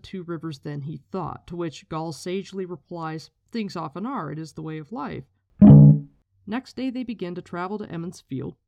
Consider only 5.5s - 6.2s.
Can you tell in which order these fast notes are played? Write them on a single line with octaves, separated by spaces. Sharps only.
G#3 D4 C#4 D3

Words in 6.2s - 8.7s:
Next day, they begin to travel to Emond's Field.